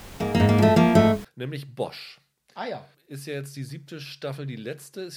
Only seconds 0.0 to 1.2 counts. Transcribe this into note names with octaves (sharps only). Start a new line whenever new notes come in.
G#2 A#3
A#3
G#2
A#3
F3 A3
F3 A#3
G#2 A3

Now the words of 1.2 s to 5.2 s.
nämlich Bosch. Ah ja. Ist ja jetzt die siebte Staffel, die letzte ist